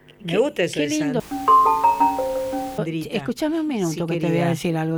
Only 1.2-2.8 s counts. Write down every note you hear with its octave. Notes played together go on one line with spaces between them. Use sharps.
C#4
A4 C6
A4 A5
C#5 A#5
C#4 A#5
C5
C5
C#4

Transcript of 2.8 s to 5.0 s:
Sandrita. Escúchame un minuto Sí, que te voy a decir algo.